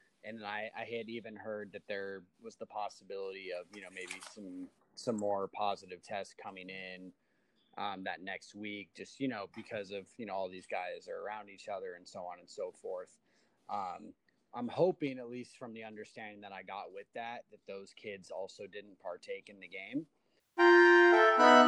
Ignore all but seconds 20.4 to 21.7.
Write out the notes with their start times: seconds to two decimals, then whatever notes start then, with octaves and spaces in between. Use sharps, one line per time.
20.59 F4 G5 A#5
21.12 A4 E5 G5
21.39 B3 D#4 E5 B5 F#6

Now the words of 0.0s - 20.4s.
and I, I had even heard that there was the possibility of you know maybe some some more positive tests coming in um, that next week just you know because of you know all these guys are around each other and so on and so forth. Um, i'm hoping at least from the understanding that i got with that that those kids also didn't partake in the game.